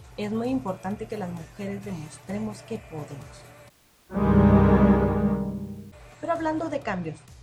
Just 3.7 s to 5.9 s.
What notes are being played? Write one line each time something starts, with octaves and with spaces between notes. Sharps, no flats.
C2 G2 D#3 G3 G#3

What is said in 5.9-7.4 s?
Pero hablando de cambios,